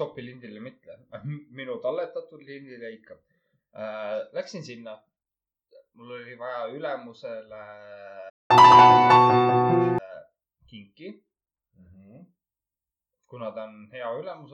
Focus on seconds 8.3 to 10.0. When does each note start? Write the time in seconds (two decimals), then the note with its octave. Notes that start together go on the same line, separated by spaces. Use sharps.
8.50 B2 A5
8.58 B5
8.64 A5
8.70 B2 B5
8.79 F#5 A5
8.90 B2
9.10 B2 A5 C#6
9.29 B2
9.49 B2
9.69 F3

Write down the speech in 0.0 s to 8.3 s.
shop'i lindile mitte, minu talletatud lindile ikka äh,. Läksin sinna, mul oli vaja ülemusele